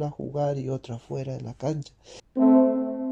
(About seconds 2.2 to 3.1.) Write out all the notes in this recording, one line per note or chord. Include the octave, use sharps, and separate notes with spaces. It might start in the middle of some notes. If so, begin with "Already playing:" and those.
A3 C4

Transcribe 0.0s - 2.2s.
a jugar y otra fuera de la cancha.